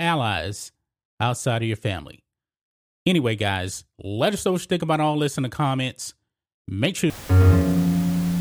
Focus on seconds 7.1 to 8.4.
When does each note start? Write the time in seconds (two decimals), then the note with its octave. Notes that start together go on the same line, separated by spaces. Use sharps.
7.29 F#2
7.40 E2
7.52 F3